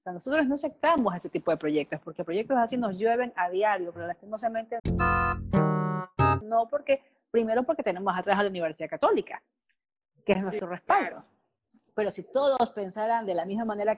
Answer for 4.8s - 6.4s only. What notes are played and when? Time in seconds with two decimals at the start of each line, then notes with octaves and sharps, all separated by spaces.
4.85 F1 B1 F2
4.99 B3 F4 E6
5.53 D#3 F#3 G3
6.19 F#2 C3 D#4 G#4 E6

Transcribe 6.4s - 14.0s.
no porque, primero porque tenemos atrás a la Universidad Católica, que es nuestro respaldo. Pero si todos pensaran de la misma manera